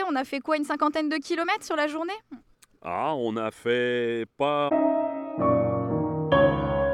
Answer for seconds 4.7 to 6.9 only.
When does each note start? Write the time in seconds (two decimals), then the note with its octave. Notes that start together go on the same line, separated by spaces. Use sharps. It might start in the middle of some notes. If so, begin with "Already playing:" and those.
4.71 C#4 D#4 D#5 E5
5.38 F#1 A#2 D5 C#6
5.88 D#3 A#3
6.32 C#2 C#5 G#6 G7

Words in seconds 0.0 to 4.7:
On a fait quoi Une cinquantaine de kilomètres sur la journée? Ah, on a fait pas.